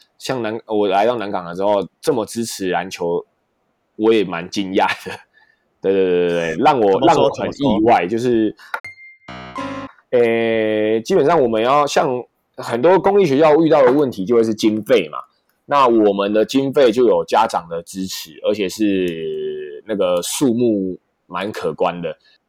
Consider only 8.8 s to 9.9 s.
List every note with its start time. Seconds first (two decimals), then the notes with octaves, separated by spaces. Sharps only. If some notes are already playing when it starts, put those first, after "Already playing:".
8.84 C7
9.28 B1
9.56 G#1 C4 C#4 B5 C6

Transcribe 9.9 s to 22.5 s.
诶，基本上我们要像很多公立学校遇到的问题，就会是经费嘛。那我们的经费就有家长的支持，而且是那个数目蛮可观的。